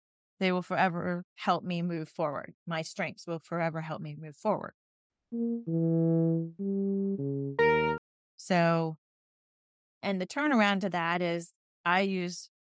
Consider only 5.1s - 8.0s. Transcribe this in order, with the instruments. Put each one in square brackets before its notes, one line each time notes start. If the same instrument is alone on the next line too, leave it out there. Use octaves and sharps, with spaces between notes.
[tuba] A#3
E3
G3
C#3
[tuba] D#2 [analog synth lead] A#4